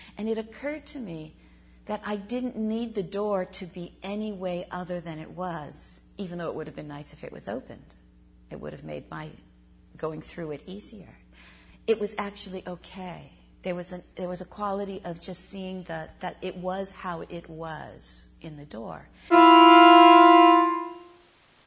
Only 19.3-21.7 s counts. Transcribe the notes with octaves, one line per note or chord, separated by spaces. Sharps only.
E4 F4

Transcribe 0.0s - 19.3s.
And it occurred to me that I didn't need the door to be any way other than it was, even though it would have been nice if it was opened. It would have made my going through it easier. It was actually okay. There was, a, there was a quality of just seeing that, that it was how it was in the door.